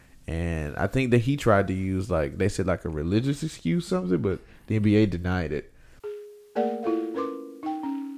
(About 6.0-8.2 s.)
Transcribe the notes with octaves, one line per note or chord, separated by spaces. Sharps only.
G#4
A3 A#3 G#4 A#4 D5 F#5
E4 F4 A4 F5
C#4 A#4 B4 C6 D6
D#4 G5
C#4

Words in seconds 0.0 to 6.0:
And I think that he tried to use like they said like a religious excuse something, but the NBA denied it.